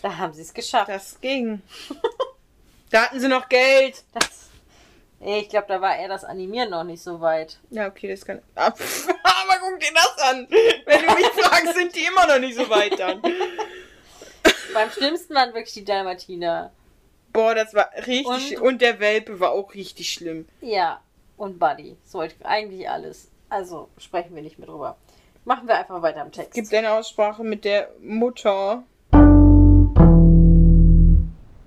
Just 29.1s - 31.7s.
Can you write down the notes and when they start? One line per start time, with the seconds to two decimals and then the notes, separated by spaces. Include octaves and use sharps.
29.13 F#1 D4
29.96 D#1 E3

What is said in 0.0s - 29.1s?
Da haben sie es geschafft. Das ging. da hatten sie noch Geld. Das, Nee, ich glaube, da war eher das Animieren noch nicht so weit. Ja, okay, das kann. Ah, pff, Aber guck dir das an. Wenn du mich fragst, sind die immer noch nicht so weit dann. Beim schlimmsten waren wirklich die Dalmatiner. Boah, das war richtig. Und- schlimm. Und der Welpe war auch richtig schlimm. Ja, und Buddy. So eigentlich alles. Also sprechen wir nicht mehr drüber. Machen wir einfach weiter im Text. gibt eine Aussprache mit der Mutter,